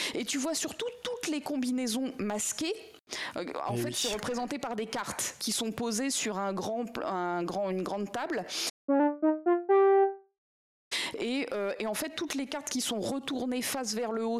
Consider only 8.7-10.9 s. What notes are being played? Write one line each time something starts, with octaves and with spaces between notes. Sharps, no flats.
C#4
D4
D#4
F4
G4